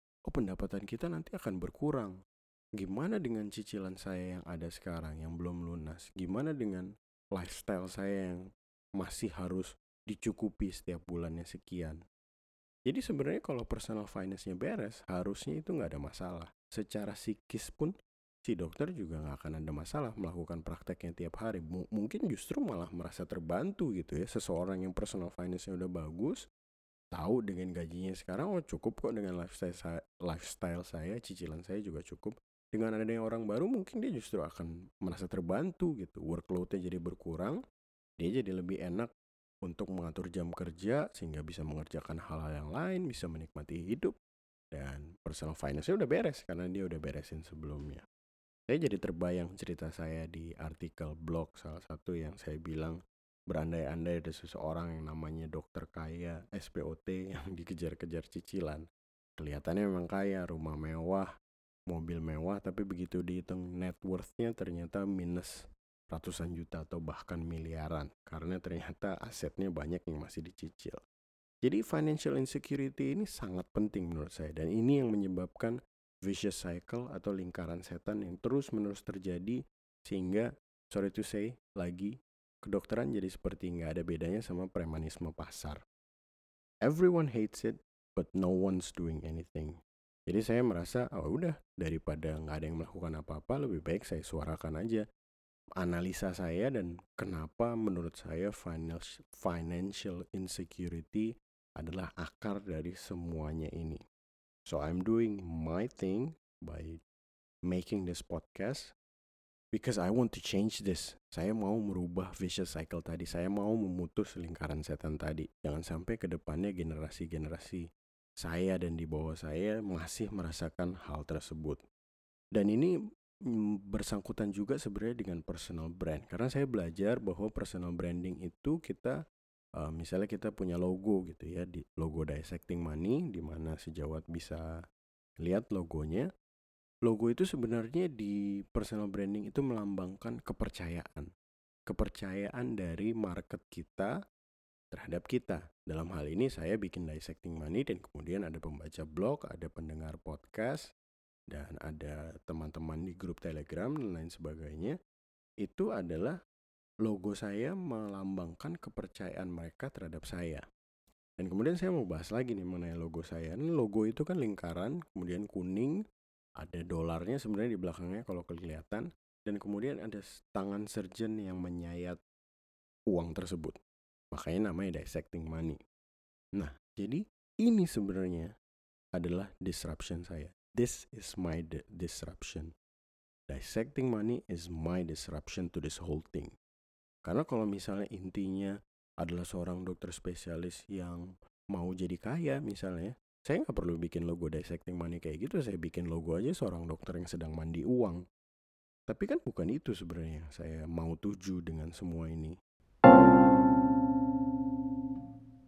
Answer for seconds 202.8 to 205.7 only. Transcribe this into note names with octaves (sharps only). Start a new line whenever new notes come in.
C2 A#2 C4 C#4 F5 A5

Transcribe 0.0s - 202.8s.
oh pendapatan kita nanti akan berkurang. Gimana dengan cicilan saya yang ada sekarang yang belum lunas? Gimana dengan lifestyle saya yang masih harus dicukupi setiap bulannya sekian? Jadi sebenarnya kalau personal finance-nya beres, harusnya itu nggak ada masalah. Secara psikis pun si dokter juga nggak akan ada masalah melakukan prakteknya tiap hari. M mungkin justru malah merasa terbantu gitu ya. Seseorang yang personal finance-nya udah bagus, tahu dengan gajinya sekarang oh cukup kok dengan lifestyle saya, lifestyle saya cicilan saya juga cukup dengan adanya orang baru mungkin dia justru akan merasa terbantu gitu workloadnya jadi berkurang dia jadi lebih enak untuk mengatur jam kerja sehingga bisa mengerjakan hal-hal yang lain bisa menikmati hidup dan personal finance-nya udah beres karena dia udah beresin sebelumnya saya jadi terbayang cerita saya di artikel blog salah satu yang saya bilang berandai-andai ada seseorang yang namanya dokter kaya, SPOT yang dikejar-kejar cicilan. Kelihatannya memang kaya, rumah mewah, mobil mewah, tapi begitu dihitung net worth-nya ternyata minus ratusan juta atau bahkan miliaran. Karena ternyata asetnya banyak yang masih dicicil. Jadi financial insecurity ini sangat penting menurut saya. Dan ini yang menyebabkan vicious cycle atau lingkaran setan yang terus menerus terjadi sehingga sorry to say lagi kedokteran jadi seperti nggak ada bedanya sama premanisme pasar. Everyone hates it, but no one's doing anything. Jadi saya merasa, oh udah, daripada nggak ada yang melakukan apa-apa, lebih baik saya suarakan aja analisa saya dan kenapa menurut saya financial insecurity adalah akar dari semuanya ini. So I'm doing my thing by making this podcast Because I want to change this. Saya mau merubah vicious cycle tadi. Saya mau memutus lingkaran setan tadi. Jangan sampai ke depannya generasi-generasi saya dan di bawah saya masih merasakan hal tersebut. Dan ini bersangkutan juga sebenarnya dengan personal brand. Karena saya belajar bahwa personal branding itu kita uh, misalnya kita punya logo gitu ya di logo dissecting money di mana sejawat bisa lihat logonya logo itu sebenarnya di personal branding itu melambangkan kepercayaan kepercayaan dari market kita terhadap kita. Dalam hal ini saya bikin dissecting money dan kemudian ada pembaca blog, ada pendengar podcast, dan ada teman-teman di grup telegram dan lain sebagainya. Itu adalah logo saya melambangkan kepercayaan mereka terhadap saya. Dan kemudian saya mau bahas lagi nih mengenai logo saya. Ini logo itu kan lingkaran, kemudian kuning, ada dolarnya sebenarnya di belakangnya kalau kelihatan dan kemudian ada tangan surgeon yang menyayat uang tersebut. Makanya namanya dissecting money. Nah, jadi ini sebenarnya adalah disruption saya. This is my disruption. Dissecting money is my disruption to this whole thing. Karena kalau misalnya intinya adalah seorang dokter spesialis yang mau jadi kaya misalnya, saya nggak perlu bikin logo dissecting money kayak gitu. Saya bikin logo aja seorang dokter yang sedang mandi uang. Tapi kan bukan itu sebenarnya saya mau tuju dengan semua ini.